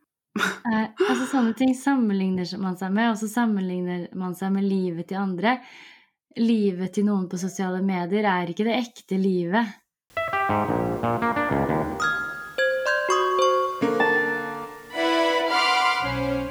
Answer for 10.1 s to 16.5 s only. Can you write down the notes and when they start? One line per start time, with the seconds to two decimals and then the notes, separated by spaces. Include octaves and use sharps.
10.17 E5
10.33 G4
10.49 G#2
10.69 A#1
11.03 A#2
11.22 A#3
11.36 D4
11.51 C#2
11.69 D#2
12.00 D#6 F6 G#6
12.58 C5 G#6
12.86 D5 C6 G6 G#6
13.09 F#4 C#6 D#6
13.39 C5 C#6
13.81 D3 A#3
14.00 A5
14.95 E4 B4 D5 F#5 B5
15.50 F#5 B5 C6 D6 F6
16.03 B1 C#4 C5